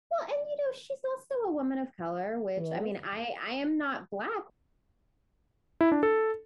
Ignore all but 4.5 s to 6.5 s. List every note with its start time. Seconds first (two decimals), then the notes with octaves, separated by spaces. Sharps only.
5.81 E4
5.92 D4
6.03 A4